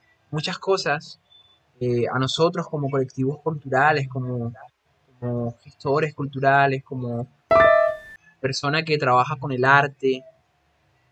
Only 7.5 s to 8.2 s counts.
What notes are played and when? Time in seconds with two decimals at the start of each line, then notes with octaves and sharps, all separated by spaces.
7.51 E5
7.55 D6
7.60 A6
7.64 D#5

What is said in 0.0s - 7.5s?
muchas cosas eh, a nosotros como colectivos culturales, como, gestores culturales, como